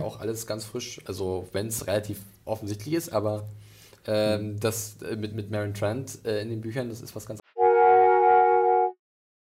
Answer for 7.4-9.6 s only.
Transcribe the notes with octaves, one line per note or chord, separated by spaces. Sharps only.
F#4 A#4 F#5 G#5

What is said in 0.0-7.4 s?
ist auch alles ganz frisch, also wenn es relativ offensichtlich ist, aber ähm, das äh, mit, mit Maren Trent äh, in den Büchern, das ist was ganz